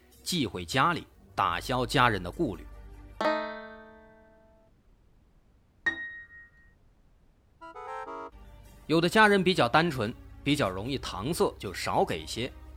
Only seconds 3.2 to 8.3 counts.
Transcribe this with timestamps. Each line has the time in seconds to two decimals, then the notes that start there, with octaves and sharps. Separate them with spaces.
3.21 A3 D#4
5.86 A#6
7.62 E4 B5 F6
7.75 G#4 A4 B4 F#5
7.87 A4 C5 G5 G#5 A#5
8.06 C#4 E4 G#4 A#4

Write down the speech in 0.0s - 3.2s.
寄回家里，打消家人的顾虑。